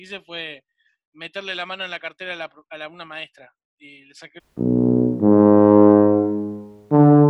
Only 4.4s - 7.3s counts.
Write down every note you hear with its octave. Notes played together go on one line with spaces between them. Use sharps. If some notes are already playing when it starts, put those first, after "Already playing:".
B1
G#2
D3